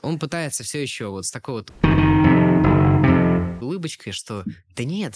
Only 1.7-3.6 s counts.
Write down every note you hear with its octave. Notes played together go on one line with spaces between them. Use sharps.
F#1 D#3
E3
D#3
F2 C3
F#1
F2 C3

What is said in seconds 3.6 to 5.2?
улыбочкой, что да нет,